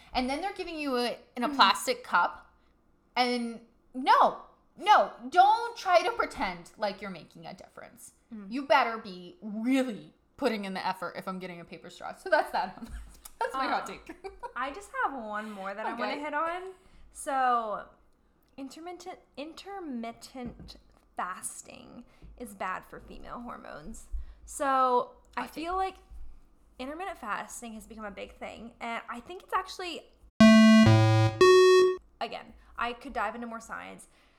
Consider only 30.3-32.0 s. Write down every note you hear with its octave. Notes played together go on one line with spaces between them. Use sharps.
A3
A2
F#4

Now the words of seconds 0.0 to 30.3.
and then they're giving you it in a mm-hmm. plastic cup. And no, no, don't try to pretend like you're making a difference. Mm. You better be really putting in the effort if I'm getting a paper straw. So that's that. That's my hot Uh, take. I just have one more that I want to hit on. So, intermittent intermittent fasting is bad for female hormones. So I feel like intermittent fasting has become a big thing, and I think it's actually,